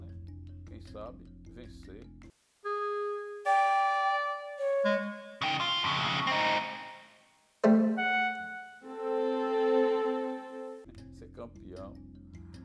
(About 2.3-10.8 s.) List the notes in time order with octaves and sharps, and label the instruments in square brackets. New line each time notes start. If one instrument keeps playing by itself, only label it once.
[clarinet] G#4
[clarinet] D5 [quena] G5
[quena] C#5
[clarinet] G#3
[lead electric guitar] C#3 G5
F4
F2 C#3
C4 D#4
[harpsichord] G3 A3 C5
[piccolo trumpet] F#5
[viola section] C4 A4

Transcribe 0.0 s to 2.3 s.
né? Quem sabe vencer,